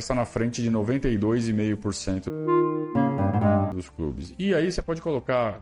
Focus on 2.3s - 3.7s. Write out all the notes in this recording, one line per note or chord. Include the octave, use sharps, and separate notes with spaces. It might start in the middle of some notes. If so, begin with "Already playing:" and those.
Already playing: D#3
F4
C#3 A#3
G2
G#2
G2 G#3